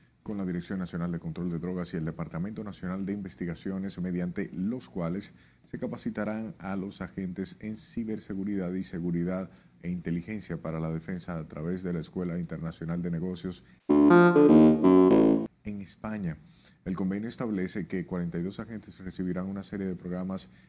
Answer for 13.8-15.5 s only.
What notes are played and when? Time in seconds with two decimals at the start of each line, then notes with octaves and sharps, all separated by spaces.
13.89 D2
14.10 F3
14.35 D3
14.49 D#2
14.83 F#2
15.10 A1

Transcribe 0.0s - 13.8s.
con la Dirección Nacional de Control de Drogas y el Departamento Nacional de Investigaciones, mediante los cuales se capacitarán a los agentes en ciberseguridad y seguridad e inteligencia para la defensa a través de la Escuela Internacional de Negocios